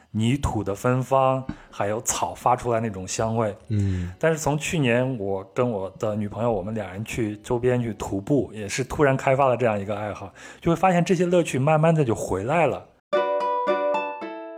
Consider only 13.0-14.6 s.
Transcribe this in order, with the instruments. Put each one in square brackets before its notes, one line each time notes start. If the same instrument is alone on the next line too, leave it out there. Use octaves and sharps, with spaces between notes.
[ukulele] D4 F#4 B4 D5
B4
D4 F#4 B4 D5
A5
E4 A4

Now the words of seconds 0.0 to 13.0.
泥土的芬芳，还有草发出来那种香味。嗯，但是从去年我跟我的女朋友，我们两人去周边去徒步，也是突然开发了这样一个爱好，就会发现这些乐趣慢慢的就回来了。